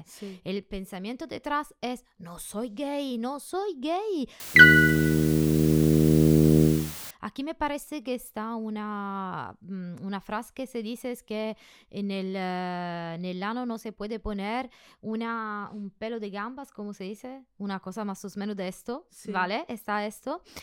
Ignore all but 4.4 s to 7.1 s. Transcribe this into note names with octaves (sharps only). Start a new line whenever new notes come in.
D#2 F#6 B6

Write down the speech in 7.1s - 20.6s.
Aquí me parece que está una, mm, una frase que se dice es que en el, eh, en el ano no se puede poner una, un pelo de gambas, ¿cómo se dice? Una cosa más o menos de esto, Sí. ¿vale? Está esto.